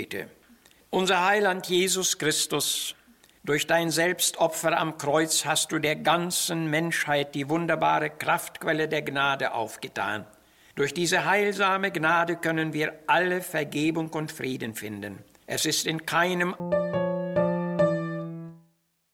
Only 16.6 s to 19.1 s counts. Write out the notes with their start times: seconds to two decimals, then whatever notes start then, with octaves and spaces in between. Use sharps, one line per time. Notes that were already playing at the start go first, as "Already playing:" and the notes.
Already playing: F3
16.72 D5
16.93 F3 C#5
17.36 F3 D5
17.79 E3 D5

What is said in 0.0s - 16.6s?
bitte. Unser Heiland Jesus Christus, durch dein Selbstopfer am Kreuz hast du der ganzen Menschheit die wunderbare Kraftquelle der Gnade aufgetan. Durch diese heilsame Gnade können wir alle Vergebung und Frieden finden. Es ist in keinem